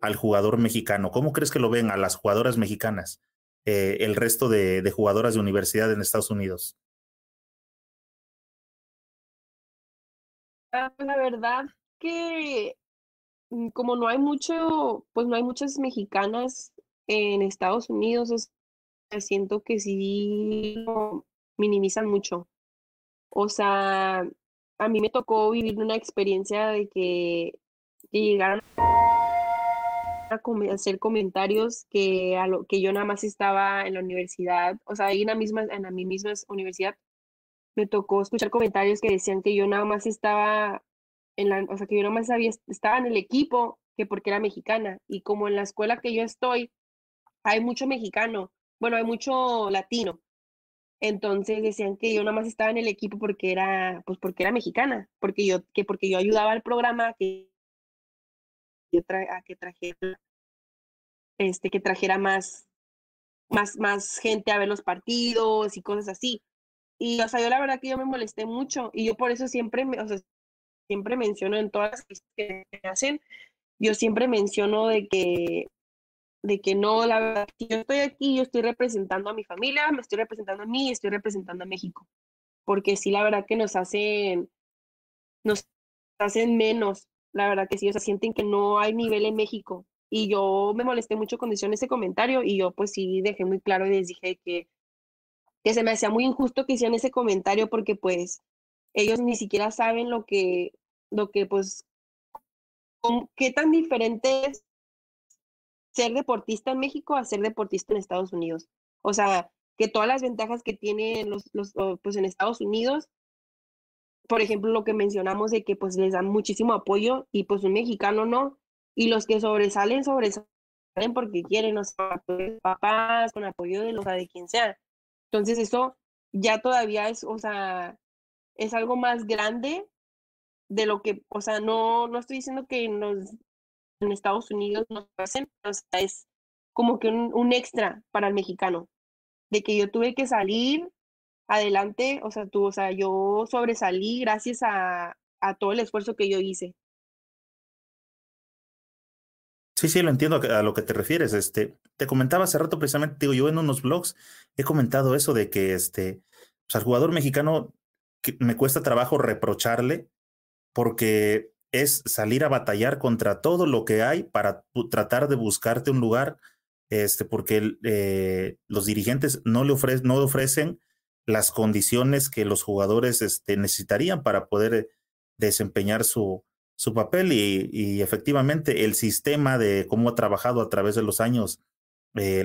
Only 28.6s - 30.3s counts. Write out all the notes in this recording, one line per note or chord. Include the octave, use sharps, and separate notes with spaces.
F5 A#5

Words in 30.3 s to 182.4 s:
a, hacer comentarios que a lo que yo nada más estaba en la universidad, o sea, ahí en la misma, en la misma universidad, me tocó escuchar comentarios que decían que yo nada más estaba en la, o sea, que yo nada más había, estaba en el equipo que porque era mexicana. Y como en la escuela que yo estoy, hay mucho mexicano, bueno, hay mucho latino. Entonces decían que yo nada más estaba en el equipo porque era, pues porque era mexicana, porque yo, que porque yo ayudaba al programa, que a que trajera, este, que trajera más, más, más gente a ver los partidos y cosas así. Y, o sea, yo la verdad que yo me molesté mucho y yo por eso siempre, me, o sea, siempre menciono en todas las que hacen, yo siempre menciono de que, de que no, la verdad, yo estoy aquí, yo estoy representando a mi familia, me estoy representando a mí, estoy representando a México. Porque sí, la verdad que nos hacen, nos hacen menos la verdad que sí, o sea, sienten que no hay nivel en México. Y yo me molesté mucho hicieron ese comentario y yo pues sí dejé muy claro y les dije que, que se me hacía muy injusto que hicieran ese comentario porque pues ellos ni siquiera saben lo que, lo que pues, qué tan diferente es ser deportista en México a ser deportista en Estados Unidos. O sea, que todas las ventajas que tienen los, los pues en Estados Unidos, por ejemplo, lo que mencionamos de que pues les dan muchísimo apoyo y pues un mexicano no, y los que sobresalen, sobresalen porque quieren, o sea, papás, con apoyo de los de quien sea. Entonces eso ya todavía es, o sea, es algo más grande de lo que, o sea, no, no estoy diciendo que en, en Estados Unidos nos hacen, o sea, es como que un, un, extra para el mexicano, de que yo tuve que salir adelante, o sea, tú, o sea, yo sobresalí gracias a, a todo el esfuerzo que yo hice. Sí, sí, lo entiendo a lo que te refieres. Este, te comentaba hace rato precisamente, digo, yo en unos blogs he comentado eso de que este, pues, al jugador mexicano me cuesta trabajo reprocharle porque es salir a batallar contra todo lo que hay para tratar de buscarte un lugar, este, porque eh, los dirigentes no le, ofrecen, no ofrecen las condiciones que los jugadores este, necesitarían para poder desempeñar su, su papel y, efectivamente el sistema de cómo ha trabajado a través de los años eh,